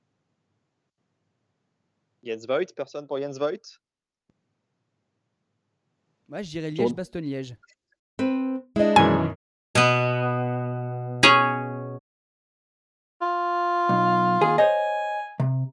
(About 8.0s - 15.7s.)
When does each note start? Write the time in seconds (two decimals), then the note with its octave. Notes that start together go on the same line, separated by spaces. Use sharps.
8.19 C4 B4
8.76 G#3 D4 E4 D#5
8.96 F#2 B2 D#3 E3 G#5
9.75 B2 B3
11.23 C#4 G#4 C#5
13.21 F4
13.89 B1
14.41 D#2 G#4
14.58 C5 C#5 D#5 G#5
15.40 C3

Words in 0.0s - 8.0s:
Jens Voigt, personne pour Jens Voigt? Ouais, je dirais Liège-Bastogne-Liège.